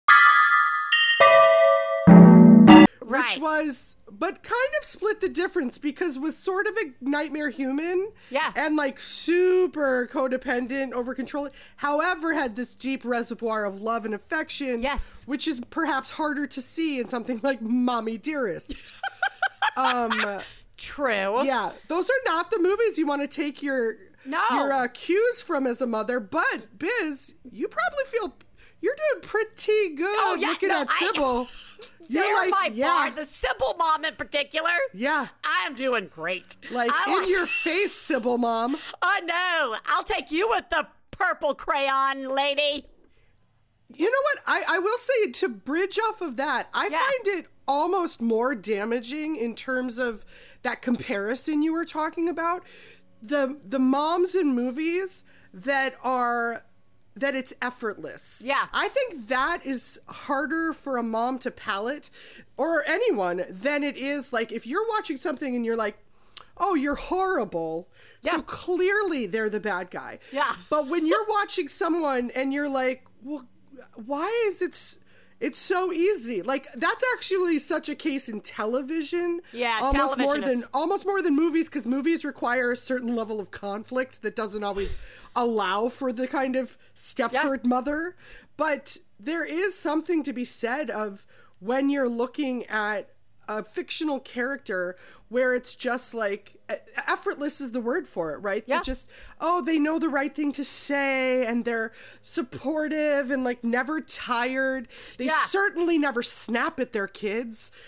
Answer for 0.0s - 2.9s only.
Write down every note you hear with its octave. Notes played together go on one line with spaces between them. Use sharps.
D6 D#6 F6 G#6 A6 B6
A#6 F7 G7
C#5 E5 D6 B6
F3 G#3 A#3
G#3 D#4 F#5 A#5 B6 F7